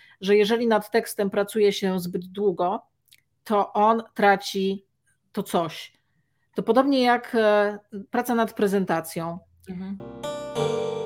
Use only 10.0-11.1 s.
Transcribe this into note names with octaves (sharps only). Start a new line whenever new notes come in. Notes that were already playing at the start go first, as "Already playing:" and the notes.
Already playing: C2 A#2
D4
G2 D3 A#3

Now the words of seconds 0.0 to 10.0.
że jeżeli nad tekstem pracuje się zbyt długo, to on traci to coś. To podobnie jak e, praca nad prezentacją. Mhm.